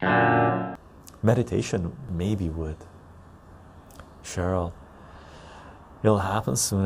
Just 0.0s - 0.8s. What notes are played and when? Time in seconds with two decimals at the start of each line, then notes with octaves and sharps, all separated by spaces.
0.02 F#2
0.06 D3
0.09 A#2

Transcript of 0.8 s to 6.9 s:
Meditation maybe would. Cheryl it'll happen soon